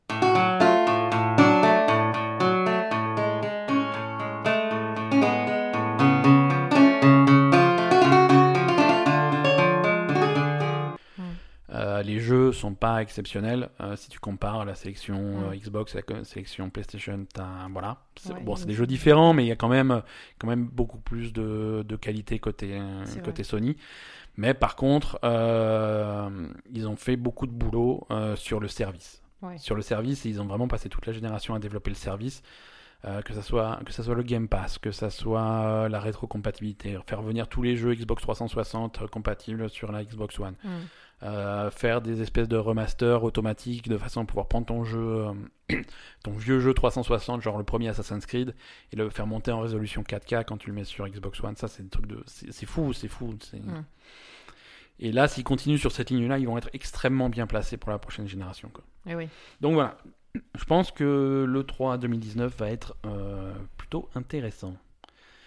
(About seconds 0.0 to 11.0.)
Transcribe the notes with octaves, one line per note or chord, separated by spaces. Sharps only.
A2
F#4
F#3
A3 F4
A2
A2
F#3 D4
A3
A2
A2
F#3
A3
A2
G#3
G#3
A2 C#4
A2
G#3
G#3 A3
A2
A2
C#4
G#3 B3
G#3
A2
C#3 B3
C#3
F3
D4
A3 C#4
C#3
C#3
F3 F4
A3
F#4
C#3 F4
F#4
C#3 F#4
F3
F4
A3 D4
F4
D3 F4
D3
C#5
F3
G#3
D3
F#4
G#4
D3
F3 G#4